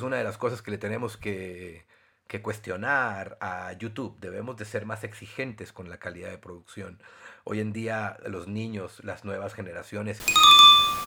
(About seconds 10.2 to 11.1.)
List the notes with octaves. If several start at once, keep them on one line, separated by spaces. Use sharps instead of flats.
D#7
D#6
D6
D#7
D6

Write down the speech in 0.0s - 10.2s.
una de las cosas que le tenemos que, que cuestionar a YouTube, debemos de ser más exigentes con la calidad de producción. Hoy en día los niños, las nuevas generaciones